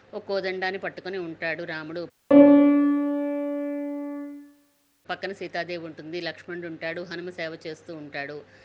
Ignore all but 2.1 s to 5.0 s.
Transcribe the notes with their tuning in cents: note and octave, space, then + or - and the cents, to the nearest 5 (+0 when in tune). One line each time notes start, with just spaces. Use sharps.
D4 -35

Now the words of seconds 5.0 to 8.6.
పక్కన సీతాదేవి ఉంటుంది. లక్ష్మణుడు ఉంటాడు. హనుమ సేవ చేస్తూ ఉంటాడు.